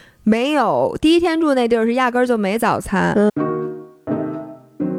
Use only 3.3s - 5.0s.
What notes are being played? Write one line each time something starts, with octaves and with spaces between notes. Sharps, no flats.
D#3 A#3 D#4 F#4
C3 D#3 A3 D#4
D#3 F#3 C4